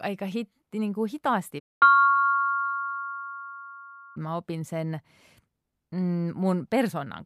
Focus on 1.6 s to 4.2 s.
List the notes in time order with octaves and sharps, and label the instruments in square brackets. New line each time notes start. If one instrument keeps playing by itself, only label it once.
[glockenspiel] C#6 F6